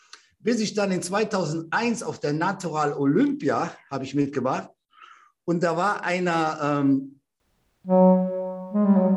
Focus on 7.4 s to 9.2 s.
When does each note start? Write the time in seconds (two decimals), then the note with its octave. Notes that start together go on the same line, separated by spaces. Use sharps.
7.87 F#3
8.73 G#3
8.85 G3
8.97 F#3